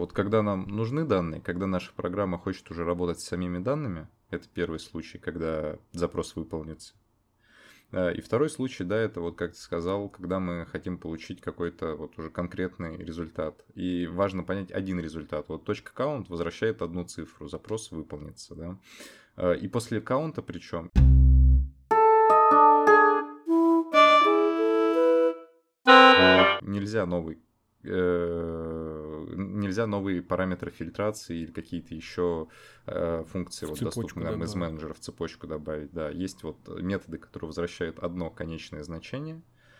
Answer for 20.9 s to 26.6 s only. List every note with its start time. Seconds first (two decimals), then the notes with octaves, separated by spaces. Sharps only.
20.96 C2 C3
21.91 A4
22.30 D#5
22.51 D4
22.87 G#4
23.47 E4
23.93 D4 D5 D#5
24.25 E4 G#4
24.58 A4
24.95 B4
25.87 D3 C4 A#4 B4
26.17 F#2
26.36 F3 G3